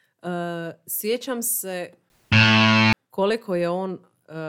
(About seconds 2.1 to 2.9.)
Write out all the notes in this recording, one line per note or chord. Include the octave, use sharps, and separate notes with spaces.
A2